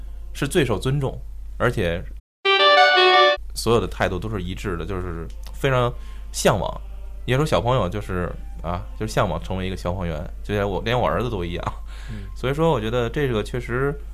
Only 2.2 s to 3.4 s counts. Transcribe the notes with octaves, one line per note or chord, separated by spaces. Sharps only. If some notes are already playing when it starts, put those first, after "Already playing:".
G4
D5
F#5
F#4
D5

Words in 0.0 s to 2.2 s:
是最受尊重，而且